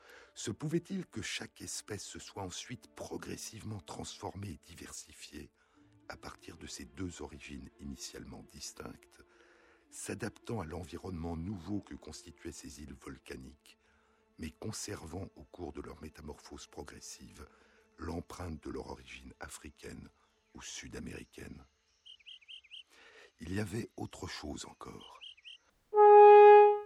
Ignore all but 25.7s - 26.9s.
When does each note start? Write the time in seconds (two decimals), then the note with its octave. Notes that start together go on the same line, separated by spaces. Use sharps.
25.94 G#4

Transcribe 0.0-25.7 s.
se pouvait-il que chaque espèce se soit ensuite progressivement transformée et diversifiée à partir de ces deux origines initialement distinctes, s'adaptant à l'environnement nouveau que constituaient ces îles volcaniques, mais conservant au cours de leur métamorphose progressive l'empreinte de leur origine africaine ou sud-américaine? Il y avait autre chose encore.